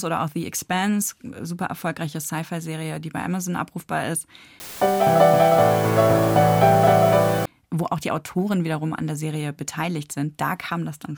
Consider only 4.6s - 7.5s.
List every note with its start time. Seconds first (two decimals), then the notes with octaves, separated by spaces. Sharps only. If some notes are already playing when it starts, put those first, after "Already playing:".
4.81 G3 D5 F#5
5.00 E5 G5
5.07 E3
5.15 E5
5.20 D5 F#5
5.33 E3
5.40 E5 G5
5.52 E5
5.58 A2 D5 F#5
5.84 A2
5.96 C#5 E5
6.09 A1
6.36 E3 D5 F#5
6.61 G3 E5 G5
6.83 E5
6.87 G3 D5 F#5
7.02 E5
7.12 G3 B4 D5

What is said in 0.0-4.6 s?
oder auch The Expanse, super erfolgreiche Sci-Fi-Serie, die bei Amazon abrufbar ist,